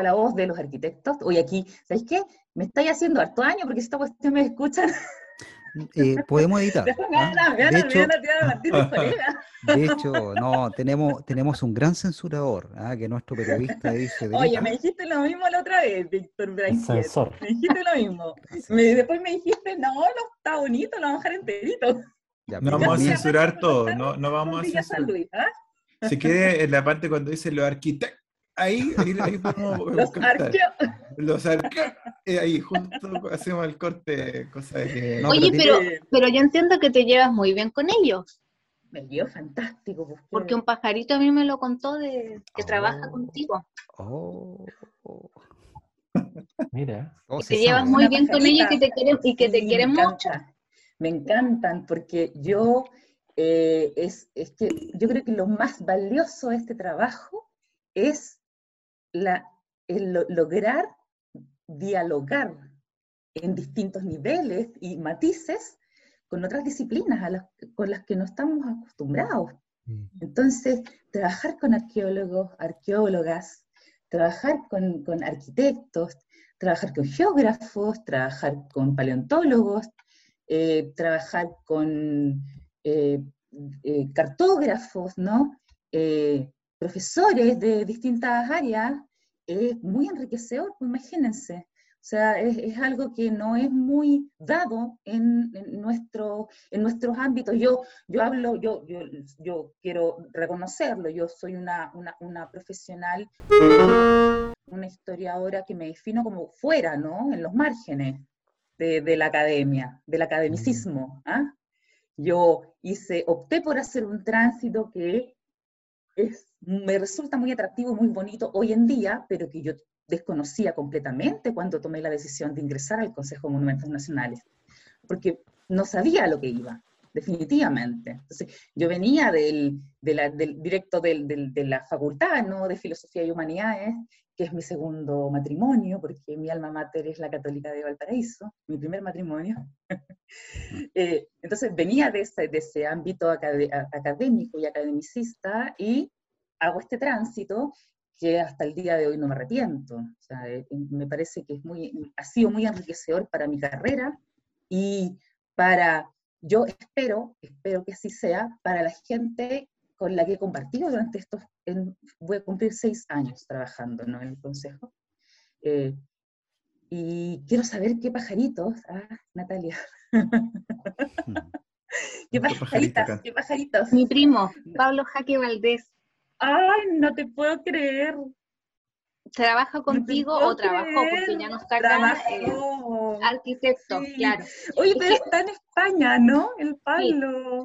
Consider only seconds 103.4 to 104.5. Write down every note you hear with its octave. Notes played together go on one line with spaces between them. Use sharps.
G#4
D#3
A4
F#3
A#3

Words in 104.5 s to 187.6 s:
una historiadora que me defino como fuera, ¿no? En los márgenes de, de la academia, del academicismo. ¿ah? Yo hice, opté por hacer un tránsito que es me resulta muy atractivo, muy bonito hoy en día, pero que yo desconocía completamente cuando tomé la decisión de ingresar al Consejo de Monumentos Nacionales, porque no sabía lo que iba, definitivamente. Entonces, yo venía del, del directo del, de la facultad ¿no? de Filosofía y Humanidades, que es mi segundo matrimonio, porque mi alma mater es la Católica de Valparaíso, mi primer matrimonio. Eh, entonces, venía de ese, de ese ámbito académico y academicista y hago este tránsito que hasta el día de hoy no me arrepiento. O sea, eh, me parece que es muy, ha sido muy enriquecedor para mi carrera y para, yo espero, espero que así sea, para la gente con la que he compartido durante estos, voy a cumplir seis años trabajando en el Consejo. Eh, y quiero saber qué pajaritos, ah, Natalia. ¿Qué pajaritas? ¿Qué pajaritos? Mi primo, Pablo Jaque Valdés. Ay, no te puedo creer. ¿Trabaja contigo o trabajó? Porque ya nos cargan eh, arquitecto, claro. Oye, pero está en España, ¿no? El Pablo.